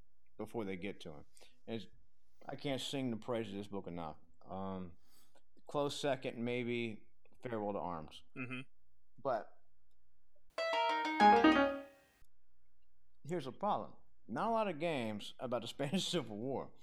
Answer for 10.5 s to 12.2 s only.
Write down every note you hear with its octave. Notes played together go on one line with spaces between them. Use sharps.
E5
A#4
D#4
D#4
G#3 G#5
A#3
G4
D#4
C#4 D#5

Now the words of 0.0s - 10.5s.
before they get to him. It's, I can't sing the praises of this book enough. Um, close second, maybe Farewell to Arms. Mm-hmm. But